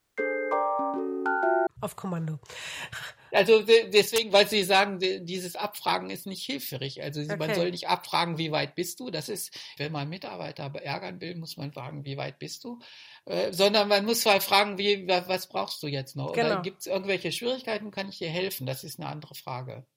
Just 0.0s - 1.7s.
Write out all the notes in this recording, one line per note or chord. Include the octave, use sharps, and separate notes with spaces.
D4 G#4 A4 C5 G6 C7
A#4 D5 G5 A#5 C6 D6
C#4
C#4 F#4 A4
G5 A5 F6 F#6
F4 F#4 E5 G5